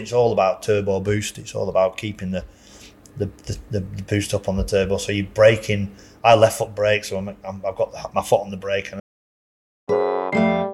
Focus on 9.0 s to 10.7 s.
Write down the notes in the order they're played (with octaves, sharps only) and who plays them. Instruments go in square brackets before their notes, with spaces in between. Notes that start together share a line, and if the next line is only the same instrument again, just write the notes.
[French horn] F#2 [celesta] G#4 C5 [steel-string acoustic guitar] B4
[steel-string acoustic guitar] F2 A3 F5 [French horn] G3 [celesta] C7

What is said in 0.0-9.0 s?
It's all about turbo boost. It's all about keeping the the, the, the boost up on the turbo. So you're braking. I left foot brake, so I'm, I'm, I've got my foot on the brake, and